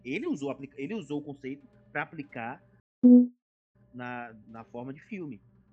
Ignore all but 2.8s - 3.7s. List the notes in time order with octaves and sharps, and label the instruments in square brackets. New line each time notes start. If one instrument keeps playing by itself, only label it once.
[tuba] B3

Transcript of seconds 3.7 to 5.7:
na, na forma de filme.